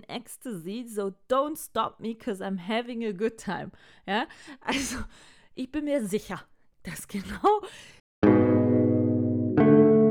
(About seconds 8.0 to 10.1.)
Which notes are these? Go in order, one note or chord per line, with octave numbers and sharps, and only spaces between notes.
G#2 B2
D3 A3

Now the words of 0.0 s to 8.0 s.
ecstasy, so don't stop me, cause I'm having a good time. Ja, also ich bin mir sicher, dass genau